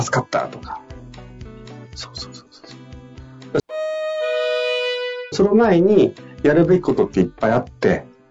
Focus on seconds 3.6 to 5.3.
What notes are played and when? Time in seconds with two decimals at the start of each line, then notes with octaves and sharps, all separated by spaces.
3.71 D#5
4.23 B4